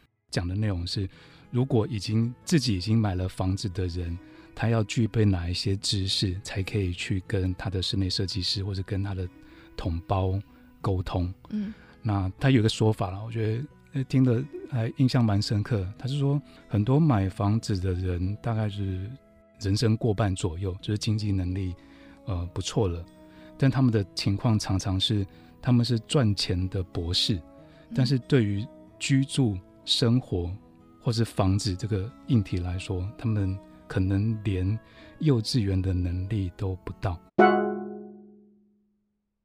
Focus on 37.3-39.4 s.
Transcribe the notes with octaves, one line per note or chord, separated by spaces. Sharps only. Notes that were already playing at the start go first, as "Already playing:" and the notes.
G#3 F4 F#4 G#4 E5 F#5